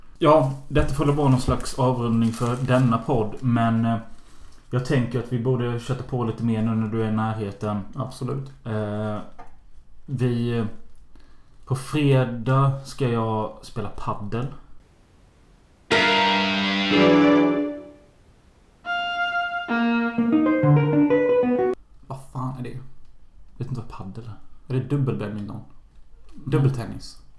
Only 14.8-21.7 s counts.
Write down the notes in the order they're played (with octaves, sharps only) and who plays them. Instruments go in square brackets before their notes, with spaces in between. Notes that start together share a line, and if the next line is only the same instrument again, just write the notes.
[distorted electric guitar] G2 [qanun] A#4 A#5 [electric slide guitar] E5 F5
[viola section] E3 F#3 D5 [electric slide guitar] D4 G#4 A4
[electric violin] F5
A#3
[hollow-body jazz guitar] A#3
D#4
C5
D3
A#4
D4
B4
B4
B3
F#4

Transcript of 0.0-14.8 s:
Ja, detta får väl vara någon slags avrundning för denna podd. Men eh, jag tänker att vi borde köta på lite mer nu när du är i närheten. Absolut. Eh, vi... På fredag ska jag spela paddel.